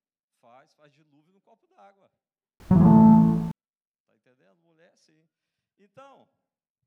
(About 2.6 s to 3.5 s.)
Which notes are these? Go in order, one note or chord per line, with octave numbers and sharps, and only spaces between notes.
E3 F#3 G#3 A3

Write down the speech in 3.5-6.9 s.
Está entendendo? Mulher é assim. Então,